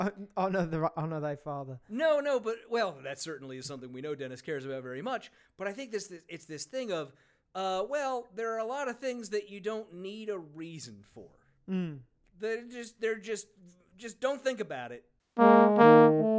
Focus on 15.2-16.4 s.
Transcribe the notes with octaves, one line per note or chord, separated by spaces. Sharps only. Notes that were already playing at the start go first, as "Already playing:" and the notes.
G#3 A#3
D#3 A#3
A3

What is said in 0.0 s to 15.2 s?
hon- honor the honor thy father. No, no, but well, that certainly is something we know Dennis cares about very much. But I think this, this it's this thing of, uh, well, there are a lot of things that you don't need a reason for. Mm. They're just they're just just don't think about it.